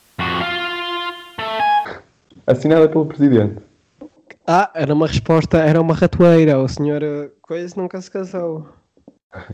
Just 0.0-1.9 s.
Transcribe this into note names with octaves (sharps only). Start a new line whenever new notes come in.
F2 F#4
F4 F5
A3
G#5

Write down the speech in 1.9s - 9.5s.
Assinada pelo Presidente. Ah, era uma resposta, era uma ratoeira. O senhor eh, Coisa nunca se casou.